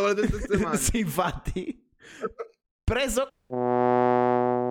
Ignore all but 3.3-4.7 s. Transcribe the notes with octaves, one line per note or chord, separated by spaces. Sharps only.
B2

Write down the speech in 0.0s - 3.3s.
con le tue stesse mani. sì, infatti. Preso